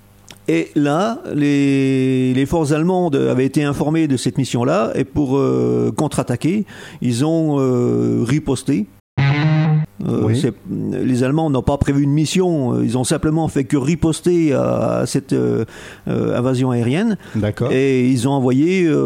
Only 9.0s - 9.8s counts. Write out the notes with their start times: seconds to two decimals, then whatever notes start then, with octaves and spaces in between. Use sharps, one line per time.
9.19 C#3
9.31 D3
9.42 D#3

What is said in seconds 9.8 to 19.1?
Les Allemands n'ont pas prévu une mission, ils ont simplement fait que riposter à, cette invasion aérienne. Et ils ont envoyé